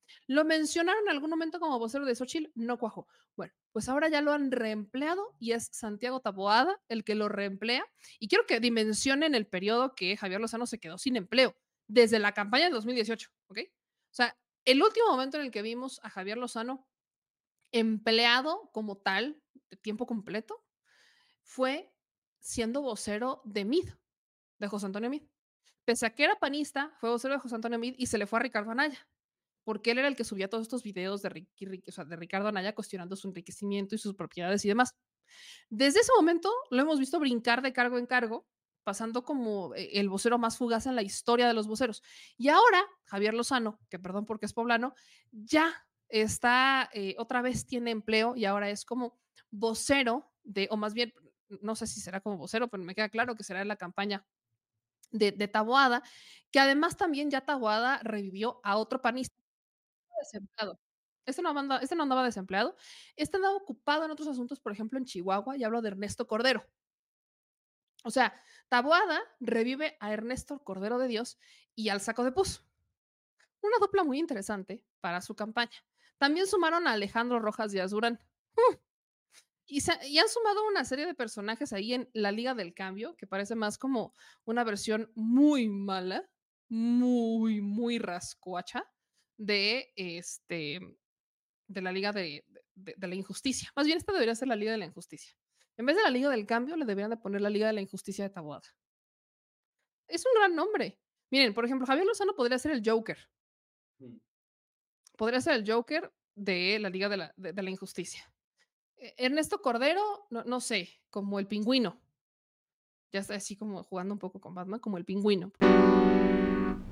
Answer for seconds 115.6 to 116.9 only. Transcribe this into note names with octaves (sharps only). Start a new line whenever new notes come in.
F#3 G3 B3 D4 F#4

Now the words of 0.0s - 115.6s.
Lo mencionaron en algún momento como vocero de Xochitl, no cuajó. Bueno, pues ahora ya lo han reempleado y es Santiago Taboada el que lo reemplea. Y quiero que dimensionen el periodo que Javier Lozano se quedó sin empleo, desde la campaña de 2018, ¿ok? O sea, el último momento en el que vimos a Javier Lozano empleado como tal, de tiempo completo, fue siendo vocero de MID, de José Antonio MID. Pese a que era panista, fue vocero de José Antonio MID y se le fue a Ricardo Anaya porque él era el que subía todos estos videos de, Ricardo Anaya cuestionando su enriquecimiento y sus propiedades y demás. Desde ese momento lo hemos visto brincar de cargo en cargo, pasando como eh, el vocero más fugaz en la historia de los voceros. Y ahora, Javier Lozano, que perdón porque es poblano, ya está, eh, otra vez tiene empleo y ahora es como vocero de, o más bien, no sé si será como vocero, pero me queda claro que será en la campaña de, de que además también ya Taboada revivió a otro panista desempleado. Este no, anda, este no andaba desempleado. Este andaba ocupado en otros asuntos, por ejemplo, en Chihuahua, y hablo de Ernesto Cordero. O sea, Taboada revive a Ernesto Cordero de Dios y al saco de pus. Una dupla muy interesante para su campaña. También sumaron a Alejandro Rojas Díaz Durán. ¡Uh! Y, han sumado una serie de personajes ahí en la Liga del Cambio, que parece más como una versión muy mala, muy, muy rascuacha de este de la Liga de, de- de la Injusticia. Más bien, esta debería ser la Liga de la Injusticia. En vez de la Liga del Cambio, le deberían de poner la Liga de la Injusticia de Taboada. Es un gran nombre. Miren, por ejemplo, Javier Lozano podría ser el Joker. Podría ser el Joker de la Liga de la, de- de la Injusticia. Eh, Ernesto Cordero, no, no sé, como el pingüino. Ya está así como jugando un poco con Batman, como el pingüino.